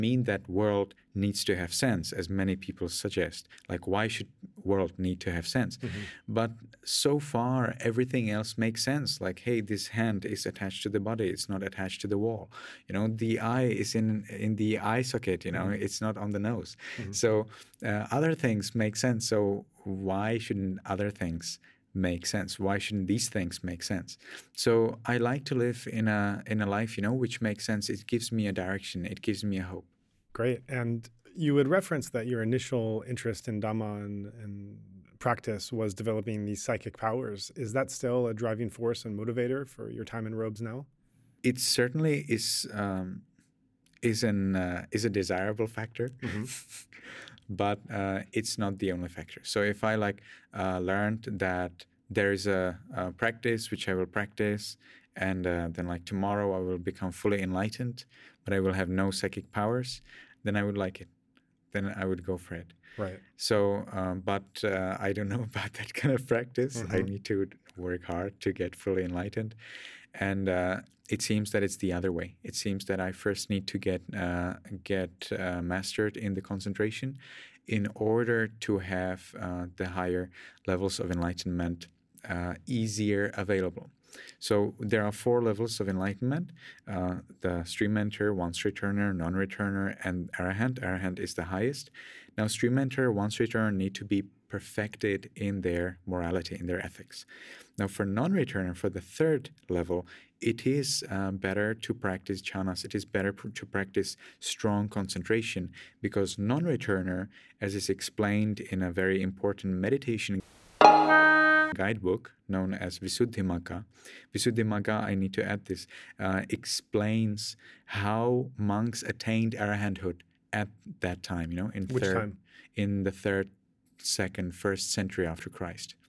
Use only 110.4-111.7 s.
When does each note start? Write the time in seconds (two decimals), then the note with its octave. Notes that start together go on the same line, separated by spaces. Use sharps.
110.81 D#3 G#5
111.08 D#4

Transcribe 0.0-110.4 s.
mean that world needs to have sense, as many people suggest. Like, why should world need to have sense? Mm-hmm. But so far, everything else makes sense. Like, hey, this hand is attached to the body; it's not attached to the wall. You know, the eye is in in the eye socket. You know, mm-hmm. it's not on the nose. Mm-hmm. So uh, other things make sense. So why shouldn't other things make sense? Why shouldn't these things make sense? So I like to live in a in a life, you know, which makes sense. It gives me a direction. It gives me a hope. Great. And you would reference that your initial interest in Dhamma and, and practice was developing these psychic powers. Is that still a driving force and motivator for your time in robes now? It certainly is. Um, is an uh, is a desirable factor. Mm-hmm. but uh, it's not the only factor. So if I like uh, learned that there is a, a, practice which I will practice, and uh, then like tomorrow I will become fully enlightened, but I will have no psychic powers, then I would like it. then I would go for it. Right. So, um, but uh, I don't know about that kind of practice. Mm-hmm. I need to work hard to get fully enlightened, and uh, it seems that it's the other way. It seems that I first need to get uh, get uh, mastered in the concentration, in order to have uh, the higher levels of enlightenment uh, easier available. So there are four levels of enlightenment: uh, the stream enter, once returner, non-returner, and arahant. Arahant is the highest. Now, stream enter, once returner need to be perfected in their morality, in their ethics. Now, for non-returner, for the third level, it is uh, better to practice jhanas. It is better pr- to practice strong concentration because non-returner, as is explained in a very important meditation